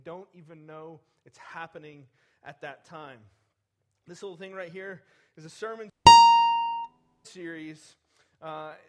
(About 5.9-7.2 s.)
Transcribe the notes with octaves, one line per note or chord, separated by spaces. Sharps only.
A#5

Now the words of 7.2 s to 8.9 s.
series. Uh,